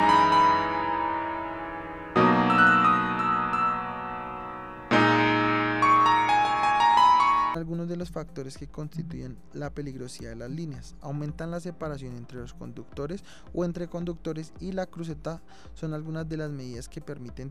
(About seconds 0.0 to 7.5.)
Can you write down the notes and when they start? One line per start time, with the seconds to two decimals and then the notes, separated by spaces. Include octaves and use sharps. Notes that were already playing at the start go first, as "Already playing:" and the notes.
Already playing: F#2 E3 G#3 D#4 G#5 A#5
0.09 B5
0.32 B5
2.16 B2 F#3 A#3 D#4 D#6
2.50 E6
2.58 F#6
2.67 E6
2.85 D#6
3.19 E6
3.53 E6
4.91 A#2 G#3 D#4
5.82 C#6
6.06 A#5
6.29 G#5
6.45 G#5
6.63 G#5
6.80 A#5
6.97 B5
7.20 C#6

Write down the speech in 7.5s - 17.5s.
algunos de los factores que constituyen la peligrosidad de las líneas. Aumentan la separación entre los conductores o entre conductores y la cruceta son algunas de las medidas que permiten